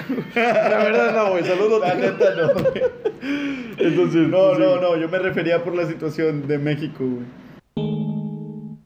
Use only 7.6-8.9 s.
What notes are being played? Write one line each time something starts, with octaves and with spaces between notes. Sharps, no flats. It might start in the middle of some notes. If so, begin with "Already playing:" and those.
D#3 G#3 A3